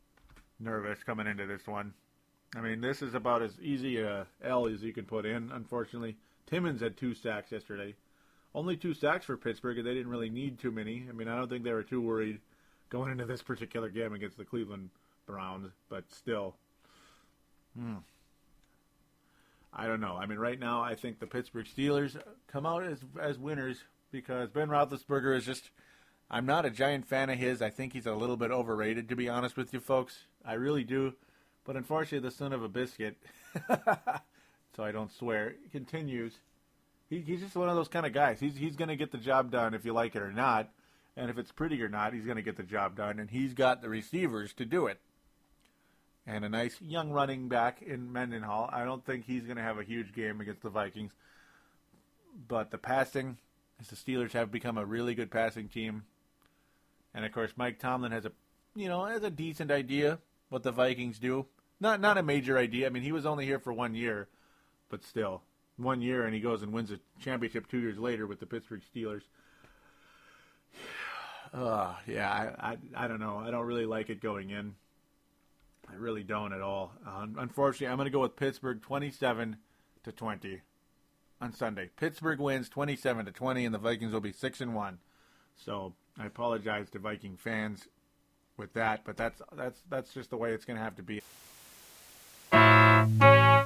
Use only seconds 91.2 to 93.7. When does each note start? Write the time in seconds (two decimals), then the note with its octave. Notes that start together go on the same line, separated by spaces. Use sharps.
92.53 A2 F3 F#3 E4
93.21 A1 C#4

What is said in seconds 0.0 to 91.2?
nervous coming into this one. I mean, this is about as easy a L as you can put in. Unfortunately, Timmons had two sacks yesterday. Only two sacks for Pittsburgh, and they didn't really need too many. I mean, I don't think they were too worried going into this particular game against the Cleveland Browns, but still. Hmm. I don't know. I mean, right now, I think the Pittsburgh Steelers come out as as winners because Ben Roethlisberger is just. I'm not a giant fan of his. I think he's a little bit overrated, to be honest with you folks. I really do. But unfortunately, the son of a biscuit, so I don't swear, continues. He, he's just one of those kind of guys. He's he's going to get the job done if you like it or not, and if it's pretty or not, he's going to get the job done, and he's got the receivers to do it and a nice young running back in Mendenhall. I don't think he's going to have a huge game against the Vikings. But the passing, as the Steelers have become a really good passing team. And of course, Mike Tomlin has a, you know, has a decent idea what the Vikings do. Not not a major idea. I mean, he was only here for one year, but still, one year, and he goes and wins a championship two years later with the Pittsburgh Steelers. Uh, yeah, I, I I don't know. I don't really like it going in. I really don't at all. Uh, unfortunately, I'm going to go with Pittsburgh 27 to 20 on Sunday. Pittsburgh wins 27 to 20, and the Vikings will be six and one. So I apologize to Viking fans with that, but that's that's that's just the way it's going to have to be